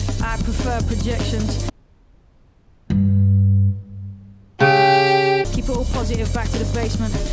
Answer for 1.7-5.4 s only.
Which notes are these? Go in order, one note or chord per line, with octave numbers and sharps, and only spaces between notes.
G2
C#3 G4 G5